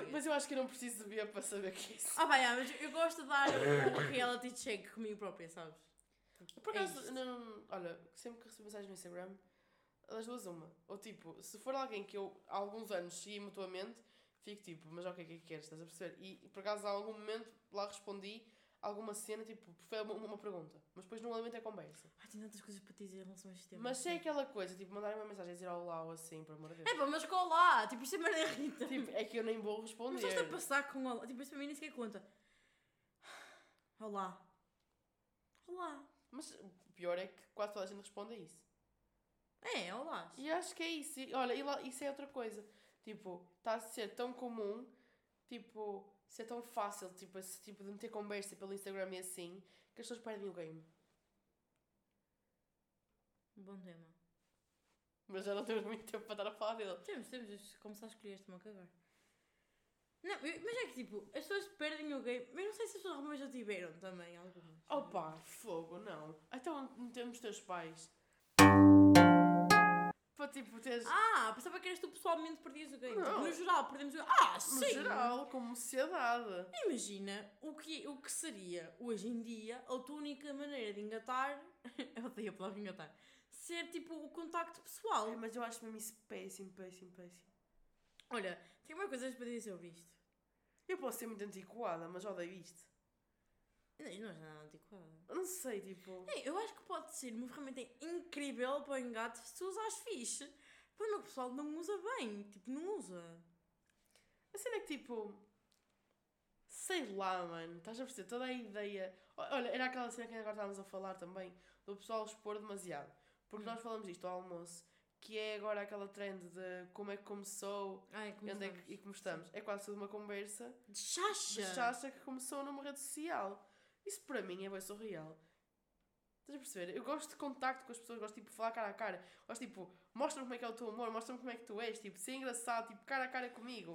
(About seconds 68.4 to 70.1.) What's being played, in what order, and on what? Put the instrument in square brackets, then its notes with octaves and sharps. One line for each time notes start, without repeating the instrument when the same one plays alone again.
[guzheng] G2
F3
G#4